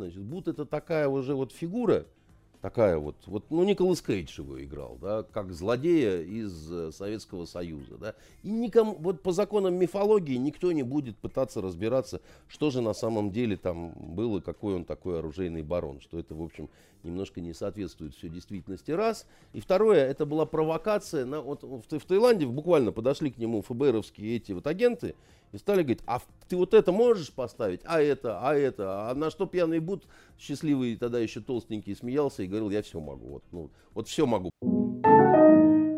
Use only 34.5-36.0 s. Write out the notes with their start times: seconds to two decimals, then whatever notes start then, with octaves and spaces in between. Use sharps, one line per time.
34.62 B2 G#3
35.04 C#3 E3 A3 A4 A5
35.19 F#4 F#5
35.33 D#4 D#5
35.48 A2 E3 A3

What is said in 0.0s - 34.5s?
Значит, Бут это такая уже вот фигура, такая вот, вот, ну, Николас Кейдж его играл, да, как злодея из э, Советского Союза, да, и никому, вот по законам мифологии никто не будет пытаться разбираться, что же на самом деле там было, какой он такой оружейный барон, что это, в общем, немножко не соответствует все действительности, раз, и второе, это была провокация, на, вот в, в Таиланде буквально подошли к нему ФБРовские эти вот агенты, и стали говорить, а ты вот это можешь поставить, а это, а это, а на что пьяный Бут, счастливый тогда еще толстенький, смеялся и говорил, я все могу, вот, ну, вот все могу